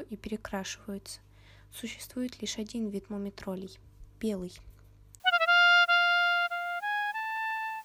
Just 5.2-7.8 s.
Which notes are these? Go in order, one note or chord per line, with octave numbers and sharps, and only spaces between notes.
F#5
F5
E5
F5
F5
F5
G#5
A5